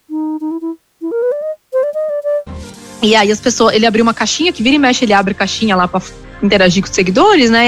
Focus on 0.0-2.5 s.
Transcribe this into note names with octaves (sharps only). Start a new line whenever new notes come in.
D#4
D#4
E4
E4
E4
A#4
B4
D5
D#5
C5
D5
D#5
D5
D5